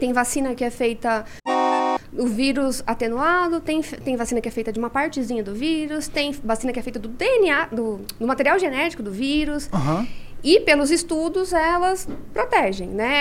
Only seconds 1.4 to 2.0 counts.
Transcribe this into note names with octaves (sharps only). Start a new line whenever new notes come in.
C4 D#4 F#4 A#5
A5